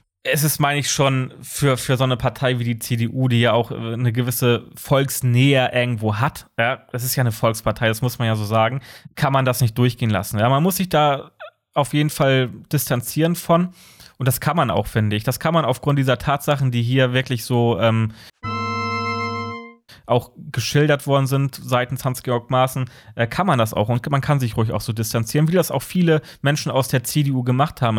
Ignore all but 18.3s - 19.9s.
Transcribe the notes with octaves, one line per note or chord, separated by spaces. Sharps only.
G#2 A3 A#3 C6 E6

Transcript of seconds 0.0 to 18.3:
es ist, meine ich, schon für, für so eine Partei wie die CDU, die ja auch äh, eine gewisse Volksnähe irgendwo hat, ja, das ist ja eine Volkspartei, das muss man ja so sagen, kann man das nicht durchgehen lassen. Ja, man muss sich da auf jeden Fall distanzieren von. Und das kann man auch, finde ich. Das kann man aufgrund dieser Tatsachen, die hier wirklich so ähm,